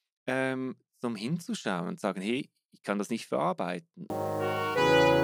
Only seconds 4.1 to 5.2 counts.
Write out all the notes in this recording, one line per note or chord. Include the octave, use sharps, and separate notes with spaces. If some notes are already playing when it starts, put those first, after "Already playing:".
Already playing: G#2 D#3 F#3
F#4 A#4
E2 C#3 F#3 G#4 B4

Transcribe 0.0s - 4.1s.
ähm, zum hinzuschauen und sagen, hey, ich kann das nicht verarbeiten.